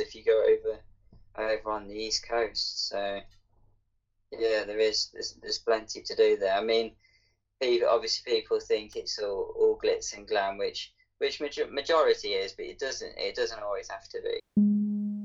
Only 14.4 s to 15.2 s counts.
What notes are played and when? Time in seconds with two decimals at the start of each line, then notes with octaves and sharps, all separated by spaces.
14.57 G#3